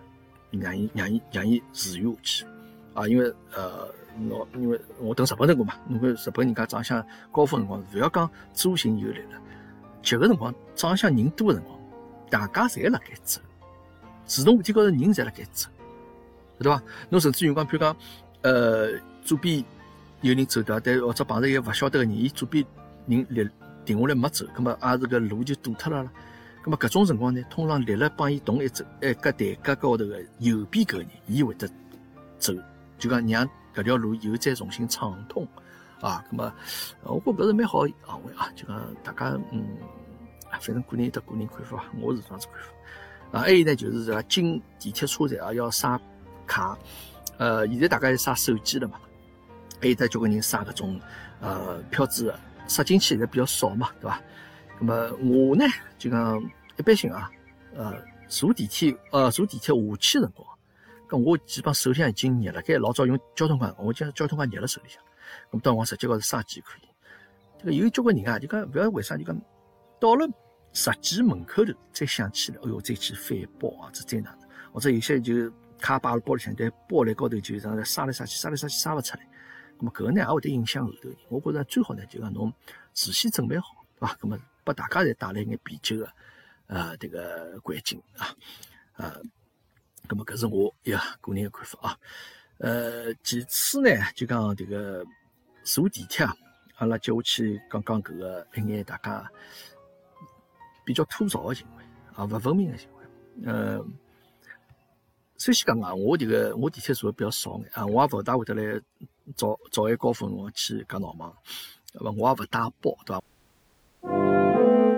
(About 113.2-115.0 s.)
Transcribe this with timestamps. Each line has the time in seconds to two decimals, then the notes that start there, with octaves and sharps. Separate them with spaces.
114.05 G1 G2 C3 E3 F4
114.52 A3 B3 C4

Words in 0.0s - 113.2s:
让伊让伊让伊持续下去啊！因为呃，我因为我等日本辰光嘛，侬看日本人家早向高峰辰光，勿要讲左行右立了，急个辰光早向人多的辰光，大家侪辣盖走，自动扶梯高头人侪辣盖走，对伐？侬甚至于讲，比如讲呃左边。有人走掉，但或者碰着一个勿晓得个人，伊左边人立停下来没走，葛末也是个路就堵脱了啦。葛末搿种情况呢，通常立了帮伊同一只，哎，搿台阶高头个右边搿个人，伊会得走，就讲让搿条路又再重新畅通啊。葛末我觉搿是蛮好行为啊，就讲大家嗯，反正个人有得个人看法，我是这样子看法。啊，还有呢，就是说进地铁车站啊要刷卡，呃，现在大家刷手机了嘛。还有得交关人刷搿种呃票子，刷进去现在比较少嘛，对伐？那么我呢就讲一般性啊，呃坐地铁呃坐地铁下去辰光，搿我基本手里向已经捏了该老早用交通卡，我将交通卡捏了手里向，那么到我直接高头刷机可以。这个有交关人啊，就讲勿要为啥就讲到了实际门口头再想起来，哎哟再去翻包啊，这再哪能？或者有些就卡摆了包里向，但包里高头就这样刷来刷去，刷来刷去刷勿出来。那么搿个呢也会得影响后头，我觉着最好呢就讲侬事先准备好，对伐？咁么拨大家侪带来眼啤酒个呃迭个环境啊，呃，咁么搿是我一个个人个看法啊。呃，其次呢就讲迭个坐地铁啊，阿拉接下去讲讲搿个一眼大家比较吐槽个行为啊，勿文明个行为，呃。首先讲啊，我这个我地铁坐的比较少眼啊，我也勿大会得来早早晚高峰辰光去夹闹忙，那么我也勿带包，对伐？